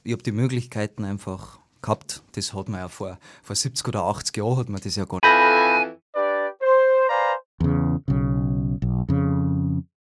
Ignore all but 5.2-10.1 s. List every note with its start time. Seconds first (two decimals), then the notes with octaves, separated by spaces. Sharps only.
5.23 F2 E3 A4 G#5 B5 G6 A#6
6.16 D4 G4 B4 D5
6.62 C5
7.09 B4 C5 D5 F5 G#5 A#5
7.60 E2 C#3
8.08 B1 C#3
8.82 B1
9.09 F2 C#3